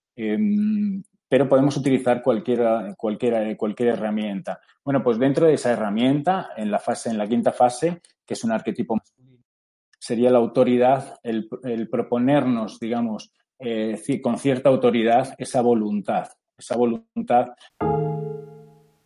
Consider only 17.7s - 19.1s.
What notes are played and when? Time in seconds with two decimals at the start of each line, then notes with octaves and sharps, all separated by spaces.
17.81 E2 A2 D#3 G#4 A4 F5